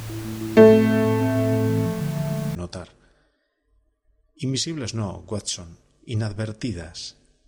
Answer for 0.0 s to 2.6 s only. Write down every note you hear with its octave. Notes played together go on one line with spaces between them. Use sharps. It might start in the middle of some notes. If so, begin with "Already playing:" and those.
Already playing: A2
E4
A3
E4
A2 A3
C4
C4
A2
C4
A2
A2
E3
F3
D3
D3
G#3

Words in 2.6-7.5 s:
notar. Invisibles no, Watson, inadvertidas.